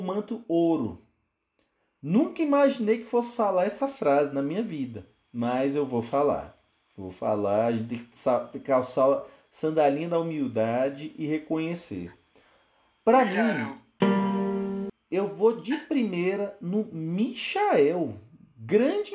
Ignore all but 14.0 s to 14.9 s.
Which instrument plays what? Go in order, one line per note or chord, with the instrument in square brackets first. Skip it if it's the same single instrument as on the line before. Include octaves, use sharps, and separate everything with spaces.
[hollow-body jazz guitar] G3 A#3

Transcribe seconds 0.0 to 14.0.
manto ouro. Nunca imaginei que fosse falar essa frase na minha vida. Mas eu vou falar. Vou falar, a gente tem que calçar sandalinha da humildade e reconhecer. Para mim,